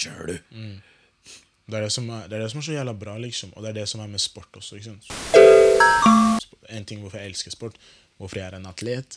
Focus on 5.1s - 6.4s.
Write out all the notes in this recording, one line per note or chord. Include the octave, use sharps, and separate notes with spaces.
G4 A4 B4 C5 E5
A#5 E6 G6 G#6
A3 C#6 D6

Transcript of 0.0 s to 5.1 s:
Skjønner du? Det er det, som er, det er det som er så jævla bra, liksom. Og det er det som er med sport også.